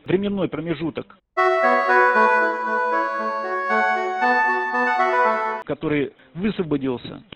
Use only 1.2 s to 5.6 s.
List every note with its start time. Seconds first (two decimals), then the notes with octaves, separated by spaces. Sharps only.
1.37 F#4 E5
1.63 B3 C#5
1.88 F#4 B4
2.14 A3 B4
2.41 E4
2.66 A3 B4
2.92 E4 C#5
3.19 A3
3.43 F#4
3.69 A3 F#5
3.96 F#4
4.21 B3 A5
4.48 F#4
4.73 B3 A5
4.86 F#5
4.99 F#4 E5
5.13 B4
5.25 A3 A4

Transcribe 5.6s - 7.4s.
который высвободился